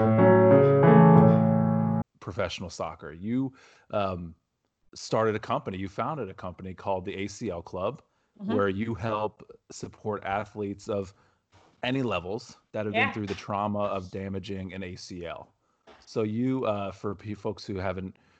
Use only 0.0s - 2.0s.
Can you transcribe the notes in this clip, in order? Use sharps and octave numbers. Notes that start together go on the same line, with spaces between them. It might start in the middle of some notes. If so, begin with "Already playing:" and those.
Already playing: A2
F#3 C#4
C#3
E3 A3
A2